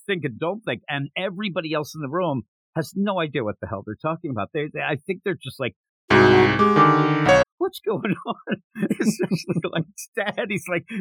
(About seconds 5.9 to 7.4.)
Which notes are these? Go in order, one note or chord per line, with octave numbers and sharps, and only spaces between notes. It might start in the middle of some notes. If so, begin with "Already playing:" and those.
C2 G#2 F#4
F#5 A#5 C#6
G#3 G4 D6
D3 D#3 G#5 D6
B1 E4 C#5 F#5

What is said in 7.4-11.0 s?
What's going on? Especially like Dad, he's like